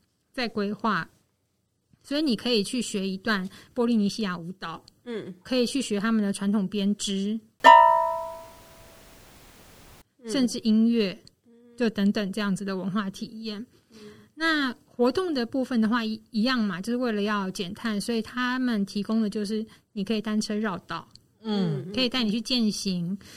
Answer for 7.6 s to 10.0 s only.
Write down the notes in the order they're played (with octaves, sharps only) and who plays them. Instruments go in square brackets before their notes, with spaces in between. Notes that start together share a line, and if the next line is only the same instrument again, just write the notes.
[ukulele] D5 E5 A#5 B5